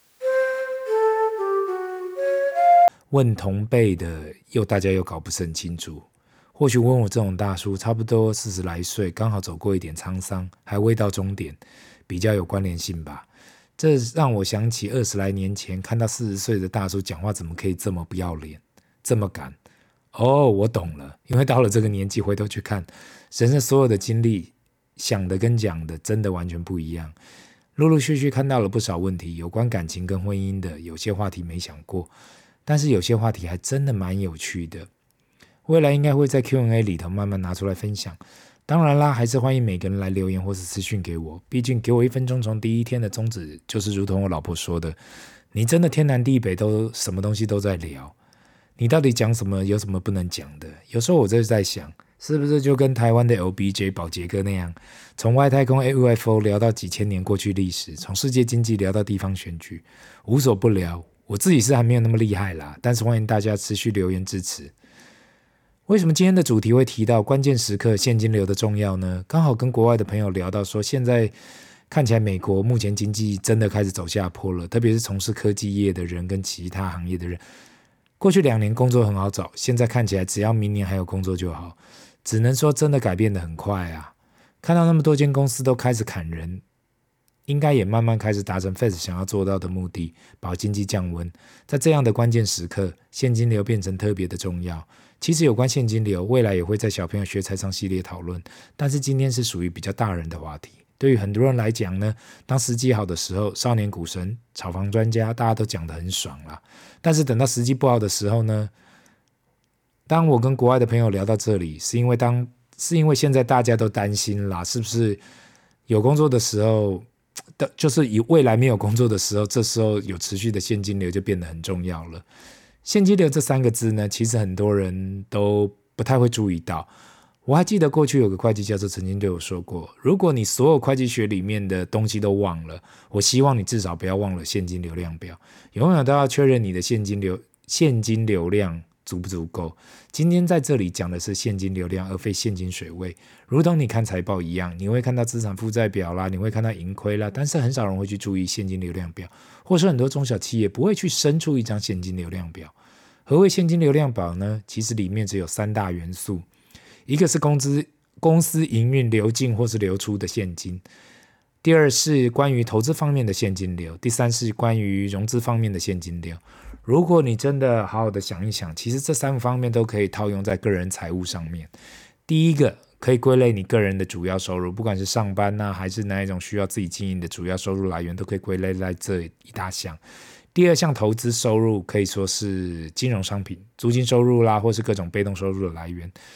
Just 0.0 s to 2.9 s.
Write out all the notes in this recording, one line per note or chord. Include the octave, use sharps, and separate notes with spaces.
C5
A4
G4
F#4
C#5
F5